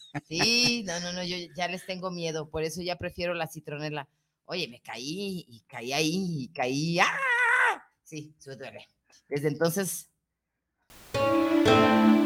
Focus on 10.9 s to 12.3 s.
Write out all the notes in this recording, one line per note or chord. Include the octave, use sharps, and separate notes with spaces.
C#4 D4 E4
A3 C4